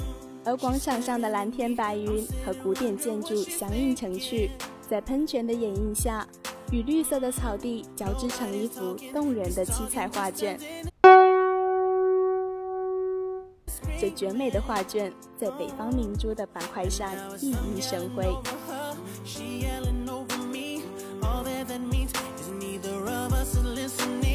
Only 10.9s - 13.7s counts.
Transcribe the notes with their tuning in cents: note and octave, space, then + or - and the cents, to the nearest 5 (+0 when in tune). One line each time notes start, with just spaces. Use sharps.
F#4 +20